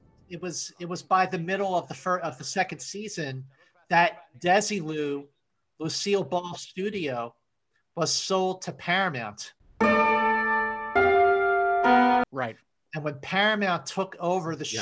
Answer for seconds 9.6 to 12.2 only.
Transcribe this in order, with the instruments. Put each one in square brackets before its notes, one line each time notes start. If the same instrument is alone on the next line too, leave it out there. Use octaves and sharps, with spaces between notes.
[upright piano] A3 [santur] A4 D5
[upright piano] G4 [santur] F5
[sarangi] B3 [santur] A#4